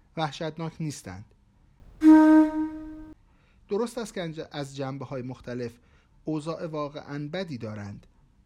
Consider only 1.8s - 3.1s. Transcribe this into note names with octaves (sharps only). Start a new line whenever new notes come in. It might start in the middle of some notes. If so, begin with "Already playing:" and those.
D#4